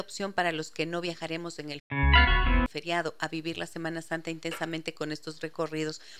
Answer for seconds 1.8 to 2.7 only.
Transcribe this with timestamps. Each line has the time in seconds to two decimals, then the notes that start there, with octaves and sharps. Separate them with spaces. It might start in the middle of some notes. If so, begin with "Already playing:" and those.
1.91 C#3
2.03 C#2
2.14 B3 F5 B5
2.27 D#1 F#4
2.46 F1 E3 B3 C4